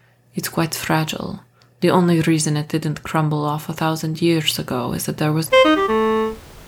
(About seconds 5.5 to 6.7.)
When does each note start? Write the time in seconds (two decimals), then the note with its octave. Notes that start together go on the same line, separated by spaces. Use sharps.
5.53 C5
5.65 D#4
5.77 G4
5.89 A3